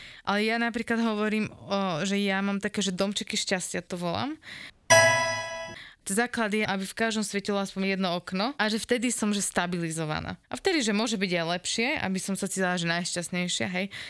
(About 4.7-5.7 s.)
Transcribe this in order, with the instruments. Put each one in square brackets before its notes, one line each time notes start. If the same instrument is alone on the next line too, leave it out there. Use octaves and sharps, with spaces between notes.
[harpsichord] E5 G#5 B5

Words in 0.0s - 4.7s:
Ale ja napríklad hovorím, o, že ja mám také, že domčeky šťastia to volám